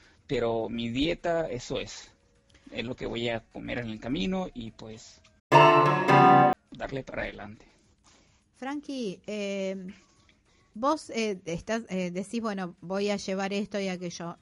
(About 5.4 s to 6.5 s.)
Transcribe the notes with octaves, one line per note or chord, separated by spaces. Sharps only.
D3 F4 C5 E5 A5 A#5
F#3
C#3 F3 G3 B3